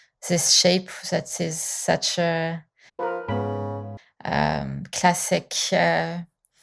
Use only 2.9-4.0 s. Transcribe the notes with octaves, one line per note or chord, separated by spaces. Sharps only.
F3 A#4 B4
G#2 C#3 B3 B5